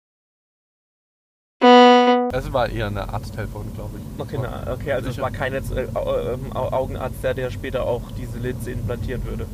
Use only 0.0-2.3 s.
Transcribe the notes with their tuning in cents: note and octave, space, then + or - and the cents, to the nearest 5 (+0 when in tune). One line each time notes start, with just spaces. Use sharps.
B3 -5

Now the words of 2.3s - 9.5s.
Es war eher eine Arzthelferin, glaube ich. Okay, na, okay also es war kein äh, ähm, Au- Augenarzt, der, der später auch diese Linse implantieren würde.